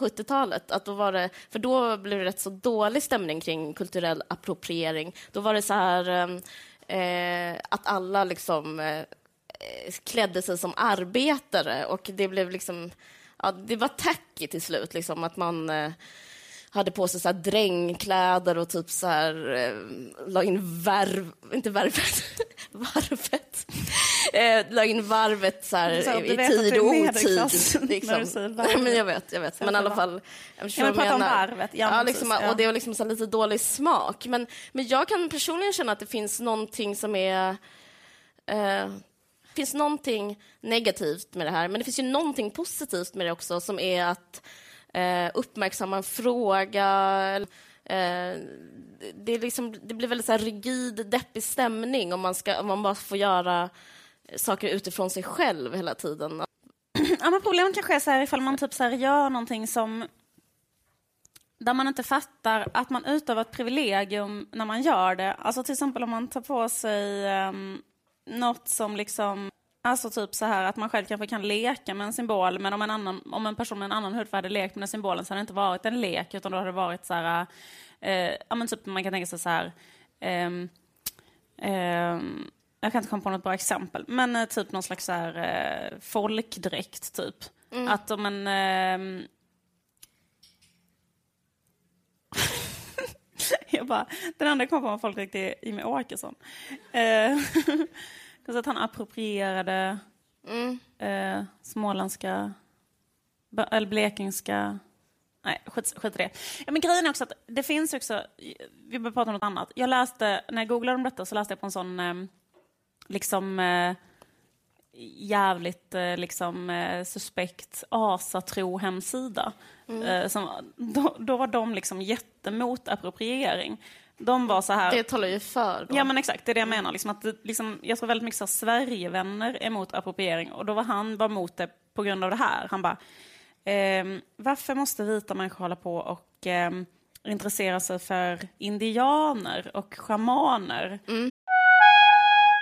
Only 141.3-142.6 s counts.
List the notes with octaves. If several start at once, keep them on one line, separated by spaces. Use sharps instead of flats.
F#5
G#5
G#5